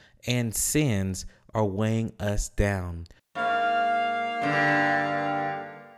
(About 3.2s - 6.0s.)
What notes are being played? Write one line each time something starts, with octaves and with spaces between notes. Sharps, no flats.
G#2 A#3 F5
G2 D3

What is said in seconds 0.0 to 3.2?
and sins are weighing us down.